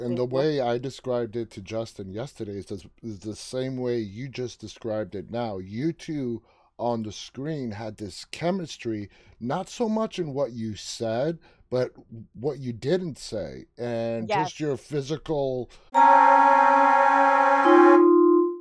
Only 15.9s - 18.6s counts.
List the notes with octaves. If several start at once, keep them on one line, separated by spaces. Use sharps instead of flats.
C4 C#4 A5 A#5
D#4 F4 C6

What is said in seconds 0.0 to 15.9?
And the way I described it to Justin yesterday is, this, is the same way you just described it now. You two on the screen had this chemistry, not so much in what you said, but what you didn't say. And Yes. just your physical